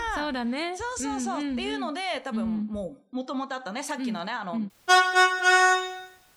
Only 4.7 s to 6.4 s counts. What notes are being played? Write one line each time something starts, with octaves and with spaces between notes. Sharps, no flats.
F#4
F#4
F#4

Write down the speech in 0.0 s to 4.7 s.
そうだね。そうそうそう。っていうので、多分うんもう、もともとあったね、さっきのね、あの、うん。